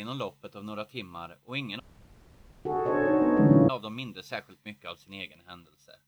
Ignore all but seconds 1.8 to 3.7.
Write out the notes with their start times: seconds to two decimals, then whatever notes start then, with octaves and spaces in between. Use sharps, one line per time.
2.65 F#4 G#4 A4
2.85 D4 A4 C5 C#5 D#5
3.05 D#4 C#5
3.21 B3
3.37 D3 E3 F#3 G#3 A3 C#4
3.50 A#2 F4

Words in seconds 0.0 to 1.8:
inom loppet av några timmar och ingen